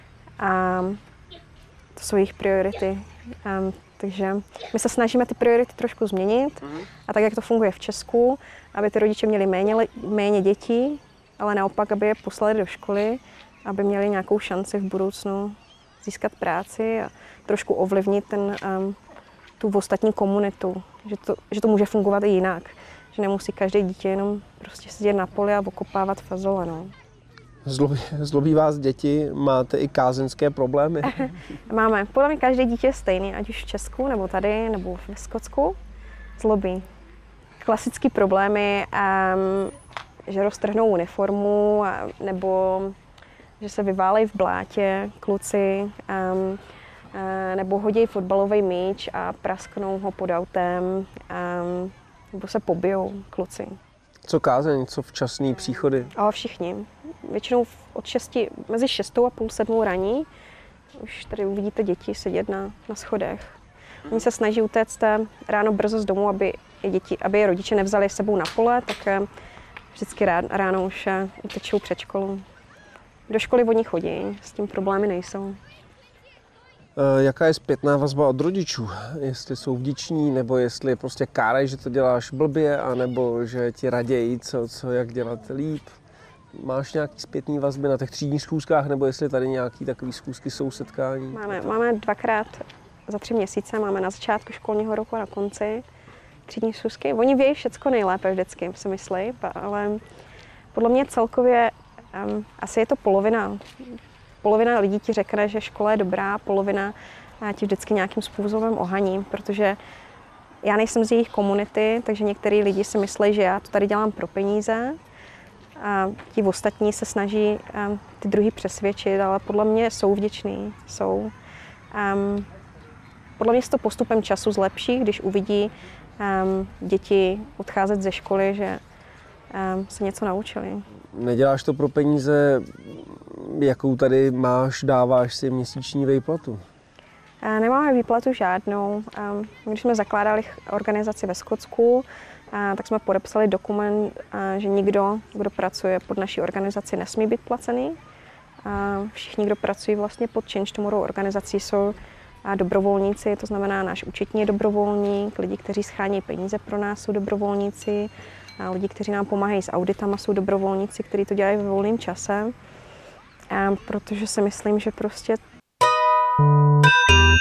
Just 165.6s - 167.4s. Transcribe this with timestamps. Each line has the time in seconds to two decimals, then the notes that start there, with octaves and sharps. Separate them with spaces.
165.81 B4 D#5
166.39 D3
166.83 B4 G6 E7
167.09 E2 G3 D#7 F7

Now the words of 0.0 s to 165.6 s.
a to jsou jejich priority. Um, takže my se snažíme ty priority trošku změnit a tak, jak to funguje v Česku, aby ty rodiče měli méně, méně dětí, ale naopak, aby je poslali do školy, aby měli nějakou šanci v budoucnu získat práci a trošku ovlivnit ten, um, tu ostatní komunitu, že to, že to může fungovat i jinak. Že nemusí každé dítě jenom prostě sedět na poli a okopávat fazole. No. Zlobí, zlobí vás děti, máte i kázenské problémy? Máme. Podle mě každé dítě je stejný, ať už v Česku, nebo tady, nebo v Skotsku. Zlobí. Klasické problémy, um, že roztrhnou uniformu, nebo že se vyválejí v blátě kluci, um, nebo hodí fotbalový míč a prasknou ho pod autem, um, nebo se pobijou kluci. Co kázeň, co včasný příchody? A všichni. Většinou od 6, mezi 6 a půl sedmou raní už tady uvidíte děti sedět na, na schodech. Oni se snaží utéct ráno brzo z domu, aby je, děti, aby je rodiče nevzali s sebou na pole, tak eh, vždycky ráno už eh, utečou před školu. Do školy oni chodí, s tím problémy nejsou. Eh, jaká je zpětná vazba od rodičů? Jestli jsou vděční, nebo jestli prostě kárají, že to děláš blbě, anebo že ti raději, co, co jak dělat líp? Máš nějaký zpětný vazby na těch třídních schůzkách, nebo jestli tady nějaký takový schůzky jsou setkání? Máme, máme dvakrát za tři měsíce, máme na začátku školního roku a na konci třídní schůzky. Oni vějí všecko nejlépe vždycky, si myslí, ale podle mě celkově um, asi je to polovina. Polovina lidí ti řekne, že škola je dobrá, polovina ti vždycky nějakým způsobem ohaní, protože já nejsem z jejich komunity, takže některý lidi si myslí, že já to tady dělám pro peníze, a ti ostatní se snaží um, ty druhý přesvědčit, ale podle mě jsou vděční, jsou. Um, podle mě se to postupem času zlepší, když uvidí um, děti odcházet ze školy, že um, se něco naučili. Neděláš to pro peníze jakou tady máš, dáváš si měsíční výplatu? A Nemáme výplatu žádnou. A Když jsme zakládali organizaci ve Skotsku, a tak jsme podepsali dokument, a že nikdo, kdo pracuje pod naší organizaci, nesmí být placený. A Všichni, kdo pracují vlastně pod Change Tomorrow organizací, jsou dobrovolníci, to znamená náš účetní je dobrovolník, lidi, kteří schání peníze pro nás, jsou dobrovolníci, a lidi, kteří nám pomáhají s auditama, jsou dobrovolníci, kteří to dělají ve volném čase. A protože si myslím, že prostě